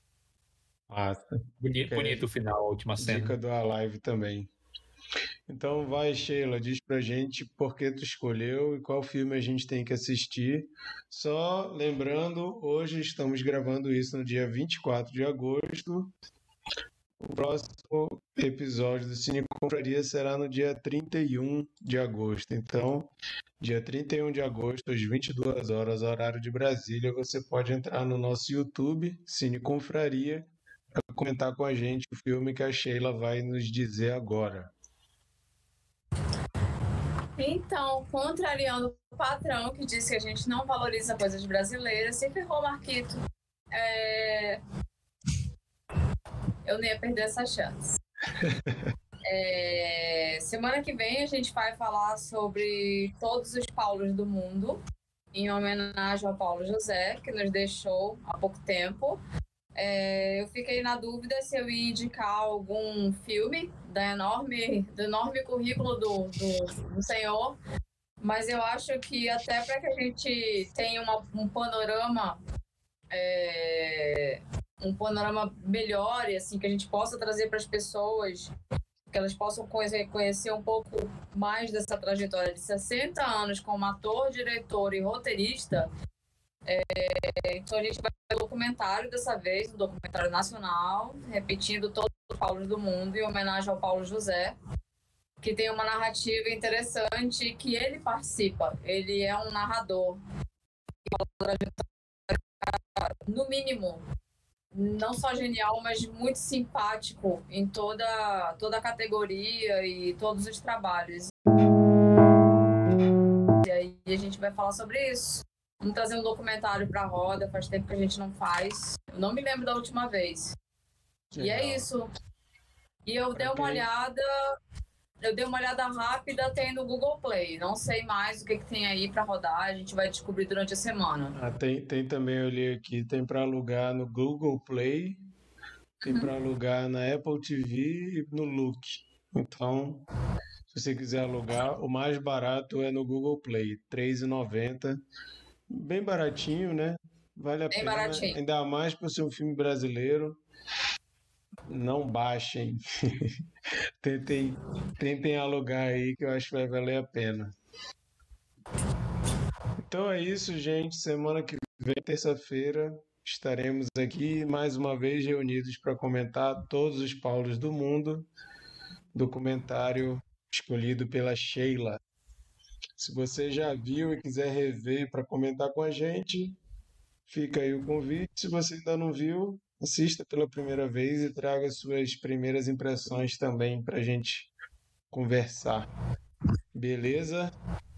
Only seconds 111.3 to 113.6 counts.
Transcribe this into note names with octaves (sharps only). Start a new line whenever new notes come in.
A2 G#3
A2
F#3
A2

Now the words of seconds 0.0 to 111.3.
Ah, bonito, bonito o final, a última cena. Dica do Alive também. Então vai, Sheila, diz pra gente por que tu escolheu e qual filme a gente tem que assistir. Só lembrando, hoje estamos gravando isso no dia 24 de agosto. O próximo episódio do Cine Compraria será no dia 31 de agosto. Então, dia 31 de agosto, às 22 horas, horário de Brasília, você pode entrar no nosso YouTube, Cine Confraria, para comentar com a gente o filme que a Sheila vai nos dizer agora. Então, contrariando o patrão que disse que a gente não valoriza coisas brasileiras, se ferrou, Marquito. É... Eu nem ia perder essa chance. É, semana que vem a gente vai falar sobre todos os Paulos do mundo, em homenagem ao Paulo José, que nos deixou há pouco tempo. É, eu fiquei na dúvida se eu ia indicar algum filme da enorme, do enorme currículo do, do, do senhor, mas eu acho que até para que a gente tenha uma, um panorama é, um panorama melhor e assim que a gente possa trazer para as pessoas que elas possam conhecer, um pouco mais dessa trajetória de 60 anos como ator, diretor e roteirista. É, então a gente vai um documentário dessa vez, um documentário nacional, repetindo todos os Paulos do mundo, em homenagem ao Paulo José, que tem uma narrativa interessante que ele participa. Ele é um narrador. No mínimo, não só genial, mas muito simpático em toda, toda a categoria e todos os trabalhos.